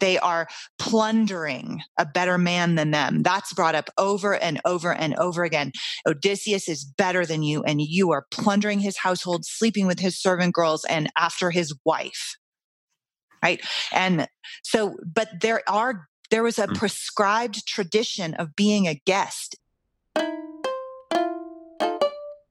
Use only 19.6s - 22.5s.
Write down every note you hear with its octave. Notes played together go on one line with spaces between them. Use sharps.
D#4 E4
C5
E4 F4
D#4 F4 A4
D5